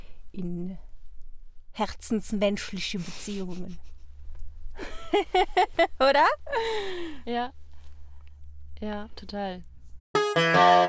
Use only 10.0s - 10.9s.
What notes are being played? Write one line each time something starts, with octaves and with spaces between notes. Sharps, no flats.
G#4
E3
F2